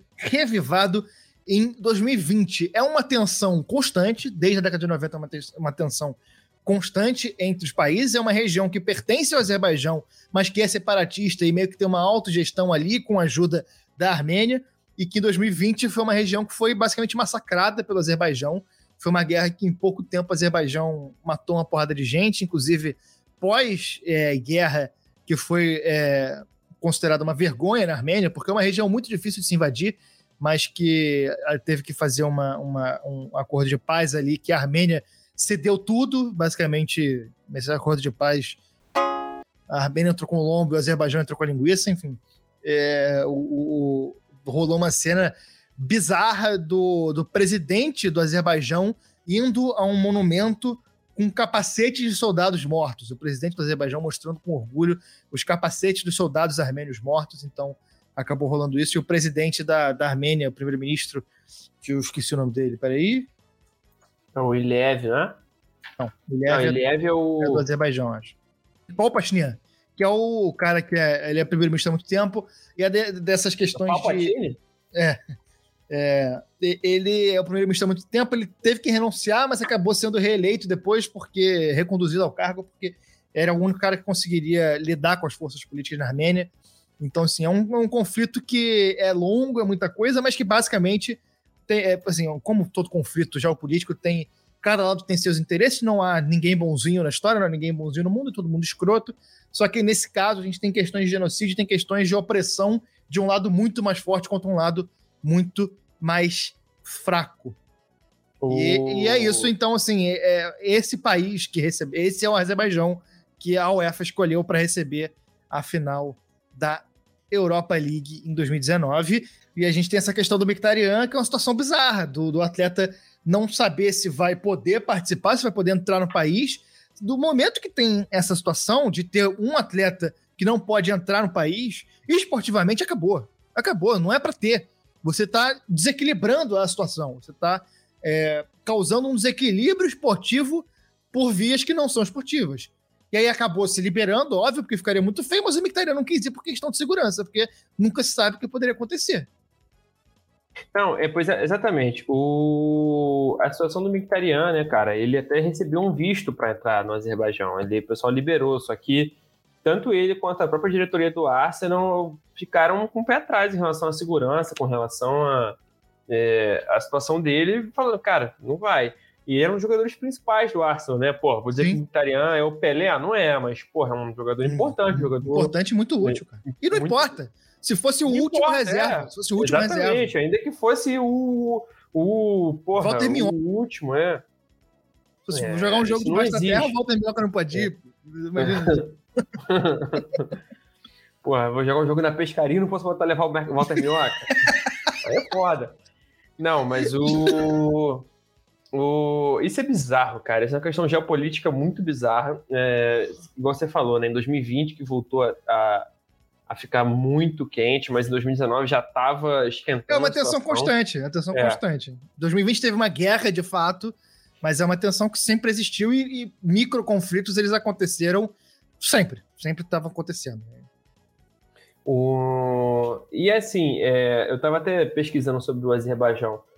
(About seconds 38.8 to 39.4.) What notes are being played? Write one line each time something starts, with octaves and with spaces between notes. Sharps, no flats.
G#3 C#4 F4 G#4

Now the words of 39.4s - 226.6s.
a Armênia entrou com o lombo, o Azerbaijão entrou com a linguiça, enfim. É, o, o, rolou uma cena bizarra do, do presidente do Azerbaijão indo a um monumento com capacetes de soldados mortos. O presidente do Azerbaijão mostrando com orgulho os capacetes dos soldados armênios mortos. Então, acabou rolando isso. E o presidente da, da Armênia, o primeiro-ministro, que eu esqueci o nome dele, peraí. Não, o Iliev, né? Não, Iliev, Não, Iliev é, o... é do Azerbaijão, acho. Paul Pashinian, que é o cara que é, ele é primeiro-ministro há muito tempo, e é de, dessas questões Paul de... É, é, ele é o primeiro-ministro há muito tempo, ele teve que renunciar, mas acabou sendo reeleito depois, porque reconduzido ao cargo, porque era o único cara que conseguiria lidar com as forças políticas na Armênia. Então, assim, é um, é um conflito que é longo, é muita coisa, mas que basicamente tem, é, assim, como todo conflito geopolítico tem. Cada lado tem seus interesses, não há ninguém bonzinho na história, não há ninguém bonzinho no mundo, todo mundo escroto. Só que nesse caso a gente tem questões de genocídio, tem questões de opressão de um lado muito mais forte contra um lado muito mais fraco. Oh. E, e, é isso, então, assim, é, é, esse país que recebe, esse é o Azerbaijão que a UEFA escolheu para receber a final da Europa League em 2019. E a gente tem essa questão do Mictarian, que é uma situação bizarra, do, do atleta não saber se vai poder participar, se vai poder entrar no país. Do momento que tem essa situação de ter um atleta que não pode entrar no país, esportivamente acabou. Acabou, não é para ter. Você está desequilibrando a situação, você está é, causando um desequilíbrio esportivo por vias que não são esportivas. E aí acabou se liberando, óbvio, porque ficaria muito feio, mas o Mictarian não quis ir por questão de segurança, porque nunca se sabe o que poderia acontecer. Não, é, pois é, exatamente. O, a situação do Mictarian, né, cara, ele até recebeu um visto para entrar no Azerbaijão. Ele, o pessoal liberou, só que tanto ele quanto a própria diretoria do Arsenal ficaram com o pé atrás em relação à segurança, com relação à é, a situação dele, falando, cara, não vai. E eram os jogadores principais do Arsenal, né? Pô, vou dizer Sim. que o Mkhitaryan é o Pelé, ah, não é, mas, porra, é um jogador importante. Jogador... Importante e muito útil, cara. E não muito... importa. Se fosse o não último importa, reserva. É. Se fosse o último Exatamente, reserva. ainda que fosse o. O. Porra, Walter o último, é. Se é, jogar um jogo debaixo da terra, o Walter Minhoca não pode ir. É. porra, vou jogar um jogo na pescaria e não posso botar levar o Walter Minhoca. Aí é foda. Não, mas o. O... Isso é bizarro, cara. Isso é uma questão geopolítica muito bizarra. É, igual você falou, né? Em 2020 que voltou a, a, a ficar muito quente, mas em 2019 já estava esquentando. É uma tensão constante, é uma tensão é. constante. 2020 teve uma guerra de fato, mas é uma tensão que sempre existiu e, e micro conflitos eles aconteceram sempre, sempre estavam acontecendo. O... E assim, é, eu estava até pesquisando sobre o Azerbaijão